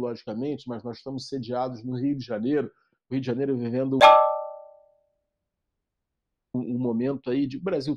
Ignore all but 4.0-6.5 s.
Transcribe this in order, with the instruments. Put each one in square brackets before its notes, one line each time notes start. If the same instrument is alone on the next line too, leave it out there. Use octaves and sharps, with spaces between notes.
[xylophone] D5 D#5 G5 A5 D6 E6